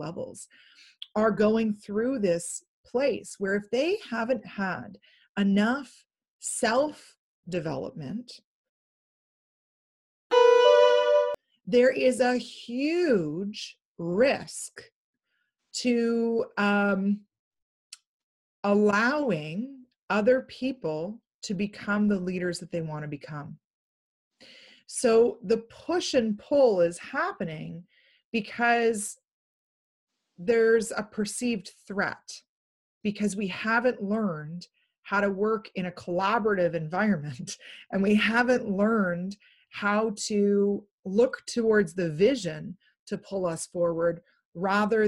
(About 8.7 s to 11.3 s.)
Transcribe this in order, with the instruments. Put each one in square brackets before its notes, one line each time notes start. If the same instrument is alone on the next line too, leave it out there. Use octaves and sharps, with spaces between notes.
[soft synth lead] A#4 [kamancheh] B4
[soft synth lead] D5